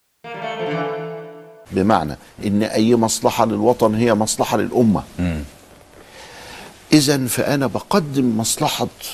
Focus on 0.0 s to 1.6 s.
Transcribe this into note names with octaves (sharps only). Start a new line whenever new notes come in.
A#3
G3
A3
F3
D3
E3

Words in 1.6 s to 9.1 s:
بمعنى إن أي مصلحة للوطن هي مصلحة للأمة. إذا فأنا بقدم مصلحة